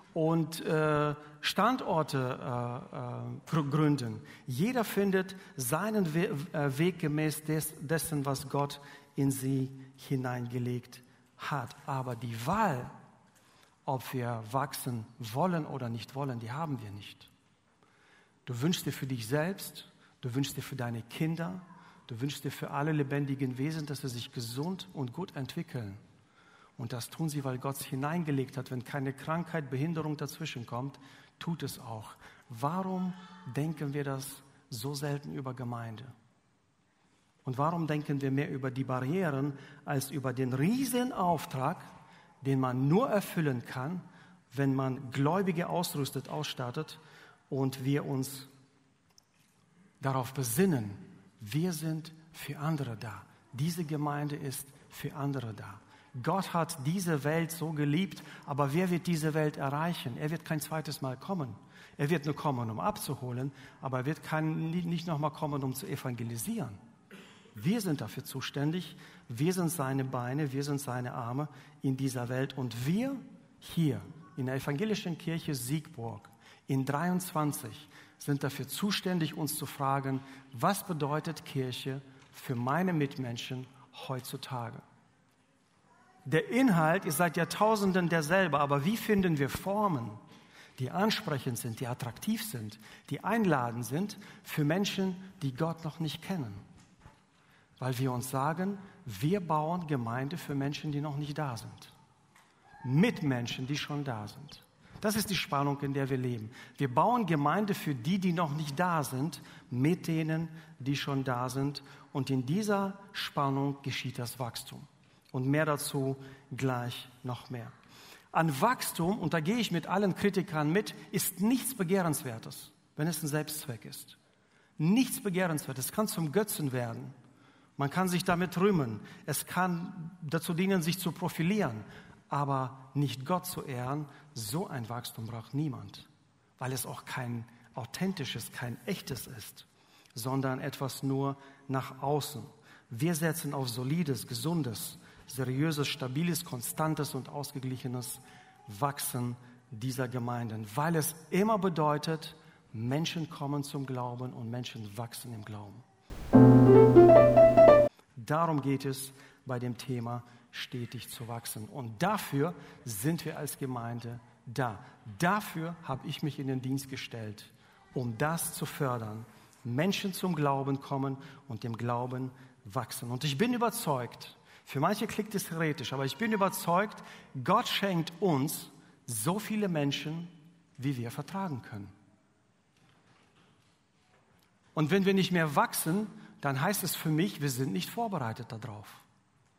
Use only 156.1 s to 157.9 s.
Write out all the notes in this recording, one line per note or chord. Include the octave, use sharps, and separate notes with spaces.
B2 A3 C4
G4
A4
F4
E5
D5
E5
E5
D5